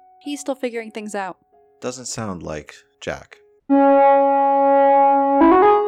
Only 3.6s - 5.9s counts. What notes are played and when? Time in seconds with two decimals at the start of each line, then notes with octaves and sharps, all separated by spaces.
3.69 C#4
5.41 E4
5.52 F#4
5.62 G#4